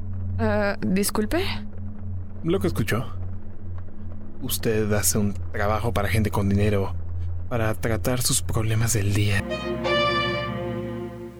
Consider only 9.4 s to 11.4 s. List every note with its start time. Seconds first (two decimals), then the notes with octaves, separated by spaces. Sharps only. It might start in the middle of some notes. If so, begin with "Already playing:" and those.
Already playing: C2 A#2 F3
9.50 D#5
9.85 D5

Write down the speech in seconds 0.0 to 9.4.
Ah, Disculpe. Lo que escuchó. Usted hace un trabajo para gente con dinero para tratar sus problemas del día